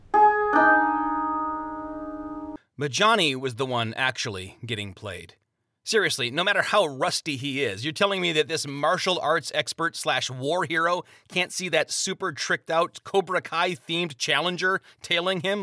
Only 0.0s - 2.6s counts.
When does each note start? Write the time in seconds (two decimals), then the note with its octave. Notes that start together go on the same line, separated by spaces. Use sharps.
0.14 G#4
0.53 D4 D#4